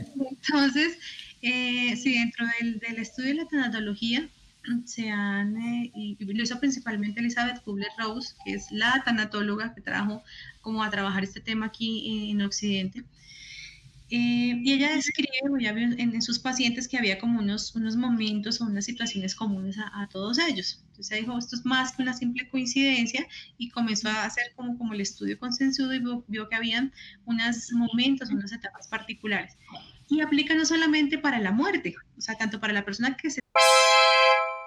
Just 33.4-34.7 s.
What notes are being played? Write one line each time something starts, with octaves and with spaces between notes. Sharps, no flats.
C5 E5 G#5 C6 E6 D7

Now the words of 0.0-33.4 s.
Entonces, eh, sí, dentro del, estudio de la tanatología se han, y lo hizo principalmente Elizabeth Kubler-Rose, que es la tanatóloga que trajo como a trabajar este tema aquí en Occidente. Eh, y ella describe en, sus pacientes que había como unos, unos momentos o unas situaciones comunes a, todos ellos. Entonces ella dijo, esto es más que una simple coincidencia y comenzó a hacer como, como el estudio consensuado y vio, que habían unos momentos, unas etapas particulares. Y aplica no solamente para la muerte, o sea, tanto para la persona que se